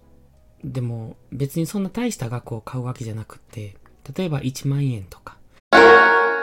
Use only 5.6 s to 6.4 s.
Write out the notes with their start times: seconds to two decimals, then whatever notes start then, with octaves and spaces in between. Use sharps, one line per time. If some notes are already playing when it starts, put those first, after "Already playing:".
5.73 C#4 F#4 A#4